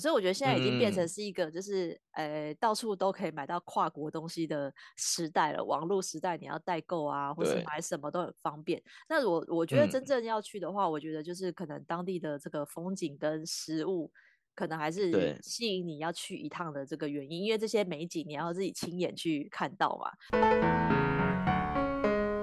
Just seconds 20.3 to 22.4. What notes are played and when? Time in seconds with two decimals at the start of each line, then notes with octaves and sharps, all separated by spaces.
20.33 A3 B4
20.42 A4
20.51 B4
20.62 E2
20.90 C#3
21.19 F#2
21.47 D2 F#5
21.75 C#4
22.04 G#3